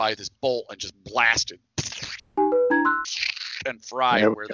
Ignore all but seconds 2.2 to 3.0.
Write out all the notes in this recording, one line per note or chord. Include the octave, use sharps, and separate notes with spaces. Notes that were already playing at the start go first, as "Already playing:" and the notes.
D#4 G4 G#5
B4
D4 E4 A#5 G#6
C6 E6 F#6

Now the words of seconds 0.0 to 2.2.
by this bolt and just blasted